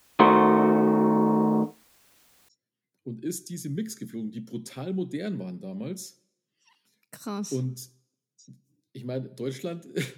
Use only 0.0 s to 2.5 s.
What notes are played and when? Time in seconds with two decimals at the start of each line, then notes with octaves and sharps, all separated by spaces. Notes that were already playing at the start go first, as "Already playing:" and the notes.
0.20 D#3 A3 F#4 C5